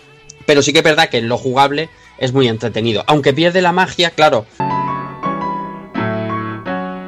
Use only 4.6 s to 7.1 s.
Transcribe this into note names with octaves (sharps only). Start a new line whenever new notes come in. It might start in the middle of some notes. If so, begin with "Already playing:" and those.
Already playing: C#3 F#3 A3 A5
B5
C#6
E3 G3 C#4 C#6
B5
A2 F#3 A3 E4
C#6
F#3 C#4 F#4